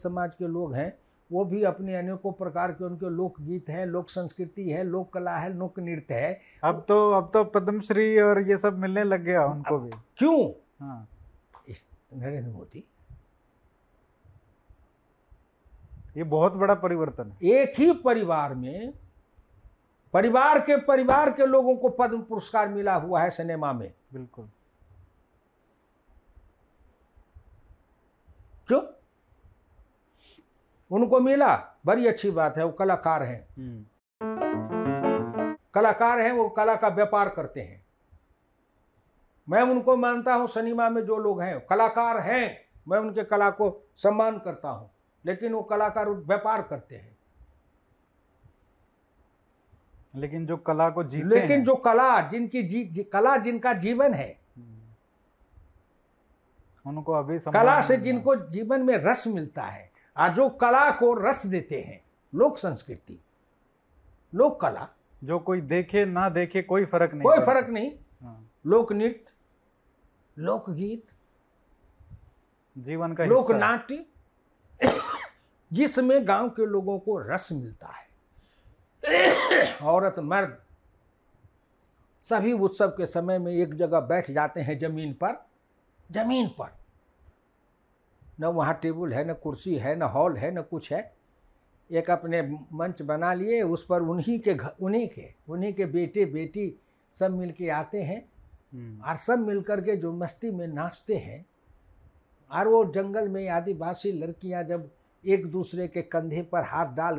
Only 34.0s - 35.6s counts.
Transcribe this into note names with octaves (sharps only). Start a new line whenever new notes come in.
A3
D#4 F#4
A2
F3 A3
C#3
F3 A3 C#4 A4
A#2
A3 D#4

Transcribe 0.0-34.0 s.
समाज के लोग हैं वो भी अपने अनेकों प्रकार के उनके लोकगीत हैं लोक संस्कृति है लोक कला है लोक नृत्य है। अब तो अब तो पद्मश्री और ये सब मिलने लग गया उनको भी। क्यों? हाँ। नरेंद्र मोदी ये बहुत बड़ा परिवर्तन है। एक ही परिवार में परिवार के परिवार के लोगों को पद्म पुरस्कार मिला हुआ है सिनेमा में। बिल्कुल। क्यों? उनको मिला बड़ी अच्छी बात है वो कलाकार हैं। हम्म,